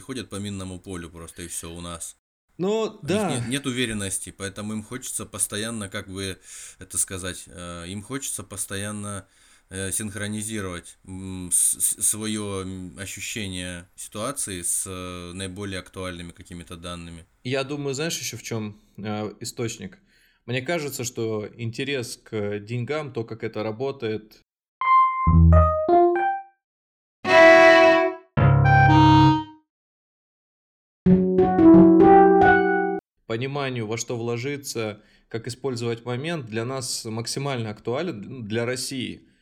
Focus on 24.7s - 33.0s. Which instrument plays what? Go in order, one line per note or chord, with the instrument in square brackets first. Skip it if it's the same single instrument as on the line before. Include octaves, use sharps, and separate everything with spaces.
[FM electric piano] C6
E2
D#5
F4
G5
[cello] E4 F#4
[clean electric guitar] C#2 G#2
[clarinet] G5
D#4
[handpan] F#3
F#4
E4
F#3
G4
F#5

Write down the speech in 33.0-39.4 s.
пониманию, во что вложиться, как использовать момент, для нас максимально актуален для России–